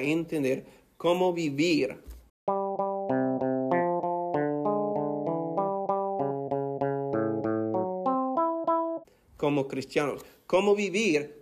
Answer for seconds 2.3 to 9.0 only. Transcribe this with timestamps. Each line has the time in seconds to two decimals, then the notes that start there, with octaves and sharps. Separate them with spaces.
2.48 G3
2.79 G3
3.09 C3
3.41 C3
3.71 F3
4.03 F3
4.34 D3
4.65 G#3
4.96 D3
5.27 E3
5.57 G3
5.89 G3
6.19 C#3
6.51 C#3
6.81 C#3
7.13 A2
7.44 A2
7.74 F#3
8.06 C4
8.37 E4
8.67 E4